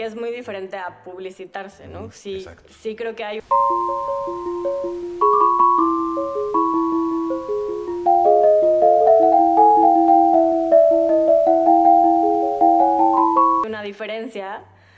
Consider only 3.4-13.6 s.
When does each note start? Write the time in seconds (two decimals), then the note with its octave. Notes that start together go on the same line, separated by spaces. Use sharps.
3.51 C#5 A#5 C6
3.70 F4
3.89 C#5
4.08 C#5
4.27 F4
4.46 F4
4.65 C#5
4.84 F4
5.02 F4
5.21 G#4 B5 C#6
5.33 D6
5.40 F4 B5 C#6
5.59 F4 B5 C#6
5.78 E4 C6 D6
5.98 E4
6.17 C#5
6.35 G#4
6.54 E4 B5 C#6
6.74 E4
6.92 E4
7.11 E4
7.30 C5
7.49 G#4
7.68 F4
7.88 F4
8.06 F4 F5 G5
8.25 G#4 D#5 F5
8.43 C5 D#5
8.62 F4 D#5
8.82 A4 D#5 F5
9.00 A4
9.06 E5 F#5
9.20 E4 F#5
9.32 F5 G5
9.39 E4
9.57 A4 F#5 G#5
9.77 E4
9.82 F5 G5
9.95 E4
10.08 F5 G5
10.15 E4
10.33 E4 E5 F#5
10.52 E4
10.71 D5 E5
10.91 E4
11.09 E4 D#5
11.28 D5 E5
11.47 E4 E5 F#5
11.66 E4 F5 G5
11.85 E4 F5 G5
12.04 E4
12.23 G#4
12.42 C#5
12.61 E4 F5 G5
12.79 C#5 F#5 G#5
12.99 E4 G5 A5
13.13 C6
13.17 E4 A5 B5
13.36 C5 B5 C#6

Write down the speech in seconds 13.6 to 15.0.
una diferencia.